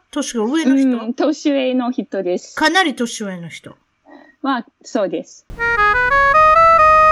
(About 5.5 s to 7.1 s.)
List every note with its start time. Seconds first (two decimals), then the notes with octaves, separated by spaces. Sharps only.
5.60 A#4
5.78 G#4
5.94 B4
6.11 C#5
6.34 D#5
6.56 E5
6.79 D#5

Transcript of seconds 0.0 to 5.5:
年が上の人、うん、年上の人です。かなり年上の人。まあ、そうです。